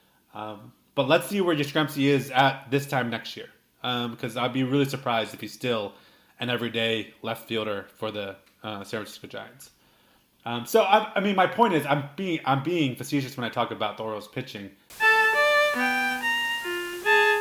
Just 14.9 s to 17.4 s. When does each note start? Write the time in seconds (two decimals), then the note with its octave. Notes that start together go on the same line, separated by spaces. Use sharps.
15.01 A4 A5
15.35 D5
15.76 B3 G5
16.23 A#5
16.62 F4
17.04 G#4 A5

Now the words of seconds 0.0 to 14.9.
Um, but let's see where Yastrzemski is at this time next year, because I'd be really surprised if he's still an everyday left fielder for the uh, San Francisco Giants. Um, so I, I mean, my point is, I'm being I'm being facetious when I talk about the Orioles pitching